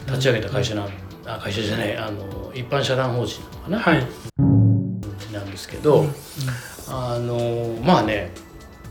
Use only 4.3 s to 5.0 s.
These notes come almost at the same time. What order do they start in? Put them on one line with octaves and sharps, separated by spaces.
C#3 F#3 A2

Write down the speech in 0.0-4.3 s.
立ち上げた会社なん、あ会社じゃないあの一般社団法人なのかな、